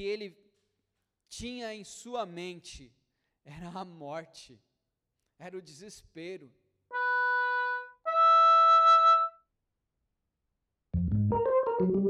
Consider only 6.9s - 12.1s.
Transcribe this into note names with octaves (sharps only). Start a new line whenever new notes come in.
B4
E5
F2
G#2
A#4
C5
A#4
F#3
G3